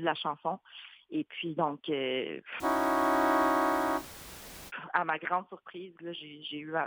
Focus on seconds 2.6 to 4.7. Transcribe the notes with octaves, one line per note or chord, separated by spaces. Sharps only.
C#4 D#4 E4 F#4